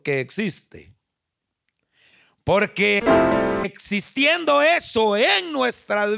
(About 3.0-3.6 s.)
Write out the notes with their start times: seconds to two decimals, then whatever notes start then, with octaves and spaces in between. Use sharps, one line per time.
3.01 A#3
3.06 F2 C3 F3 A3 C4 E4
3.31 G3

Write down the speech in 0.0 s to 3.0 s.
que existe. Porque